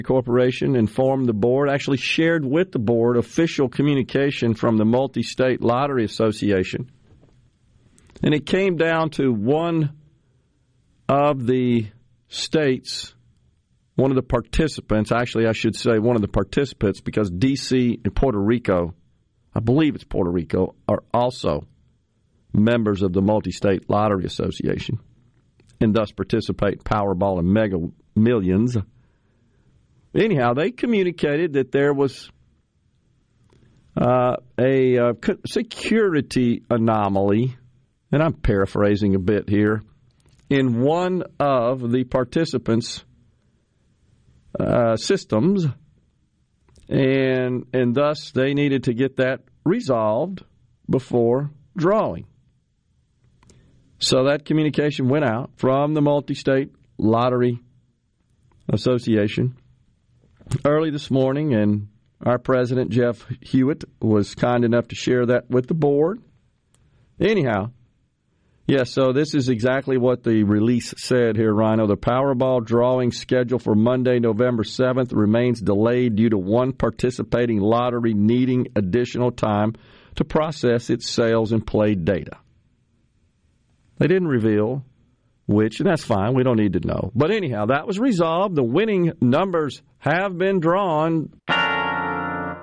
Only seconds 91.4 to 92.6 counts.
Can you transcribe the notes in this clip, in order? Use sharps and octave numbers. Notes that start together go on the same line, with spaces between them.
F2 D3 C#4 D4 A#4 A#5